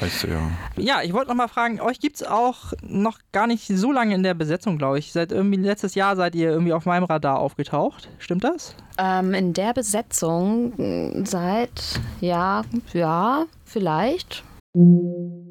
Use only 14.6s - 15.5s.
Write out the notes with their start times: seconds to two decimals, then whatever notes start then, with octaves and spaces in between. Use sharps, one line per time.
14.76 F3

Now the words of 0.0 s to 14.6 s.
Weißt du ja. Ja, ich wollte noch mal fragen, euch gibt's auch noch gar nicht so lange in der Besetzung, glaube ich. Seit irgendwie letztes Jahr seid ihr irgendwie auf meinem Radar aufgetaucht. Stimmt das? Ähm, in der Besetzung mh, seit, ja, ja, vielleicht.